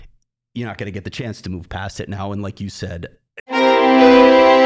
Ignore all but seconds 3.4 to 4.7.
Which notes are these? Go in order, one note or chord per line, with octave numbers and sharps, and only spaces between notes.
C4 E4 G4 A#4
B4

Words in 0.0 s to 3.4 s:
you're not going to get the chance to move past it now. And like you said,